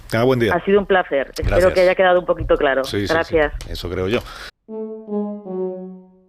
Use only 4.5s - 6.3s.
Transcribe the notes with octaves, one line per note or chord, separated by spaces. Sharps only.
A3
G#3
F#3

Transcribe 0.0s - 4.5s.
Tenga buen día. Ha sido un placer. Espero que haya quedado un poquito claro. Sí, sí, sí. Gracias. Eso creo yo.